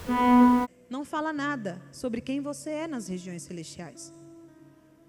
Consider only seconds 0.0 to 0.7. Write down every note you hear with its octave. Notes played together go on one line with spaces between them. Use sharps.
B3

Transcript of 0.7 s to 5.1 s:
não fala nada sobre quem você é nas regiões celestiais.